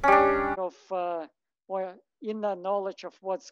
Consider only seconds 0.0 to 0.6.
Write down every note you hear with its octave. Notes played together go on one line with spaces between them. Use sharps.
G3 C#4 D4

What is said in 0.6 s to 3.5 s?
of uh, or inner knowledge of what's